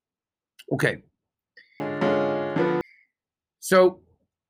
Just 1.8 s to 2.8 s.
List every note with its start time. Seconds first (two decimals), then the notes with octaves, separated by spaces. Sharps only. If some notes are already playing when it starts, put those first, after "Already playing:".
Already playing: D3 G#3 C#4 D4 F4
2.01 D3 G#3 C#4 F4
2.56 D3 F3 B3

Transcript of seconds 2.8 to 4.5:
So